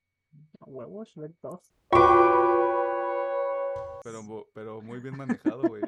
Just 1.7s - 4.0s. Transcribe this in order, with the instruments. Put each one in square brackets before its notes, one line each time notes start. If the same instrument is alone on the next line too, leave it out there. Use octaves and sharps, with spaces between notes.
[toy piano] F4 F#4 [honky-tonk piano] B4 G5 [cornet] C#5 [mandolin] C#6 D6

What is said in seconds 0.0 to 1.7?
A huevo, Shrek 2.